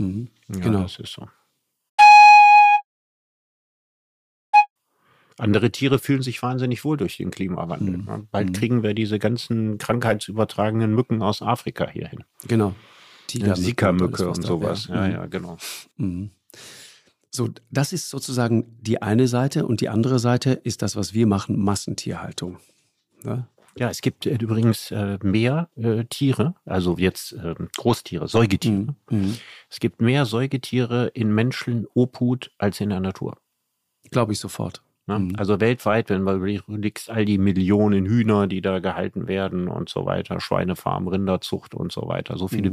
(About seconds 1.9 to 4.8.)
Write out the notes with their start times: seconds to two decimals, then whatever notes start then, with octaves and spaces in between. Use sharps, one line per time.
1.99 G#5
4.54 G#5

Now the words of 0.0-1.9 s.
Mhm. Ja, genau. Das ist so.